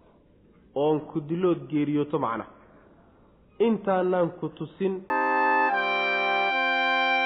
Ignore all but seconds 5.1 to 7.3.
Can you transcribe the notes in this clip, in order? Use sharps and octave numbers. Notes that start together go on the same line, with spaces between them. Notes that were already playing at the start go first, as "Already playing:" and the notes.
Already playing: C4 D#4 G4 A5
G3 C4 F4 G5
C4 F4